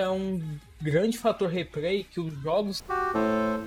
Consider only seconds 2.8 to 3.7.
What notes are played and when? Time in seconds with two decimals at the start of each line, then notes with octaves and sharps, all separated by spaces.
2.89 F#4 G4
3.15 A2 A4 C5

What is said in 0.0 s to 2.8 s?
é um grande fator replay que os jogos